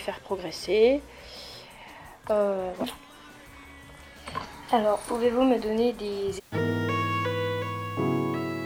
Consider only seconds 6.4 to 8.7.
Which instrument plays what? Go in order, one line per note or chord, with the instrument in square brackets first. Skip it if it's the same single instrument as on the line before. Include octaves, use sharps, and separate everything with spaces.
[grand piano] G#2 E3 B3 [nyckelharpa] A#4
[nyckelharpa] C#5
B4
C#5
[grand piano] C#3 F#3 B3 E4 G#4
[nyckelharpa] E5